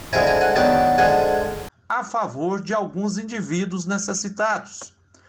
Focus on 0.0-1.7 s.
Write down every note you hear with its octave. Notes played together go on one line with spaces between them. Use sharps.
D3 F3 G#3 C4 E4 G#5 A#5
G#5 A#5
F#5 G#5
D#3 F#3 B3 D4 G5 A5
D3 F3 G#3 F#5 G#5